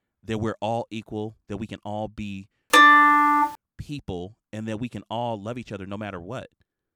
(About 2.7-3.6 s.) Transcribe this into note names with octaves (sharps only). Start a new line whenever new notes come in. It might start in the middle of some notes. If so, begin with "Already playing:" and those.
D4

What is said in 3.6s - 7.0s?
people, and that we can all love each other no matter what.